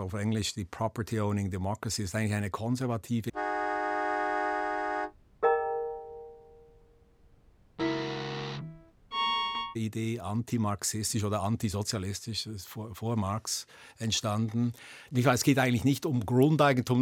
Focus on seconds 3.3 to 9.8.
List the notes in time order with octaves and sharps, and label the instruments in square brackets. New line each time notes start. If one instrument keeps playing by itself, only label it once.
[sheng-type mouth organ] D#4 F#4 G#4
[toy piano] G#4 A#4 D#5 G5 A#5
[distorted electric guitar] C#2 F#4 [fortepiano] E4 [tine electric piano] A#4 B6
[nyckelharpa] A#5 C#6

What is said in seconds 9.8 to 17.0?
Idee, antimarxistisch oder antisozialistisch, ist vor, vor Marx entstanden. Ich weiß, es geht eigentlich nicht um Grundeigentum